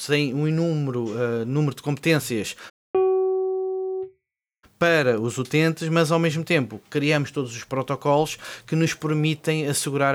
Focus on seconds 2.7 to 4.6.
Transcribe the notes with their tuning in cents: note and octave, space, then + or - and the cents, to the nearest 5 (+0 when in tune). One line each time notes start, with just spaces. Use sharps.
F#4 +35